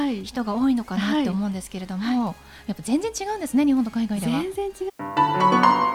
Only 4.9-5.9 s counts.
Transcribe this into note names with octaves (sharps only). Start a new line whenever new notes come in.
G2
D3 A5 B5
F#3
B5 C#6
B3 C#6
A#5 C6
G2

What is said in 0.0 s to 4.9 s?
人が多いのかなって思うんですけれども。やっぱ全然違うんですね日本と海外では。全然